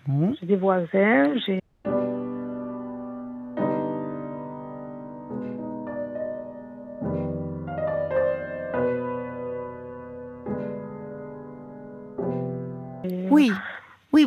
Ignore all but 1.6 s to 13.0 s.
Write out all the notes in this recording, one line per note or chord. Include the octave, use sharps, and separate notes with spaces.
B2 G3 B3 D4
G2 D3 G3 B3 D#4
B2 G#3 B3
D#4
D5
D#5
F2 D#3 G3 B3
F5
D#5
D5
C5
D5
B2 B3 B4
G2 D3 G#3 B3 G#4
C3 F3 B3 G4